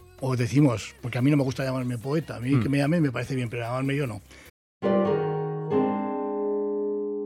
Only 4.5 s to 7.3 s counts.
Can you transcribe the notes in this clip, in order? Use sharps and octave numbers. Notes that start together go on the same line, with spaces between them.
G3 F4 A#4 B4 D5
D#3 F#4 G#4 A#4
G#3 C4 D4 G#4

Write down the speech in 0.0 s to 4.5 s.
o decimos, porque a mí no me gusta llamarme poeta, a mí que me llamen me parece bien, pero llamarme yo no.